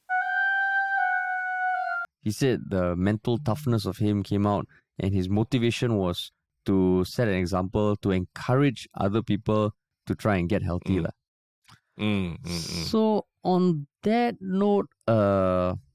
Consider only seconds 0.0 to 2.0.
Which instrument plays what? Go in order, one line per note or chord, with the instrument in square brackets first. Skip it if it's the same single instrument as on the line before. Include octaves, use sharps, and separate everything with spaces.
[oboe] F#5
G5
F#5
F5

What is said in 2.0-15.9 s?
he said the mental toughness of him came out and his motivation was to set an example to encourage other people to try and get healthy. Mm. Mm, mm, mm. So on that note, uh,